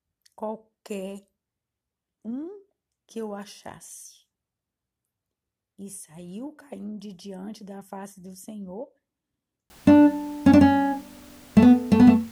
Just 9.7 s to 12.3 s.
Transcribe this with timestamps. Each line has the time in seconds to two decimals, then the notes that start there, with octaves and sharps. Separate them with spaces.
9.87 D4
10.46 C#4
10.53 D4
10.61 C#4
11.57 A3
11.62 B3
11.92 A3
12.00 B3
12.07 A3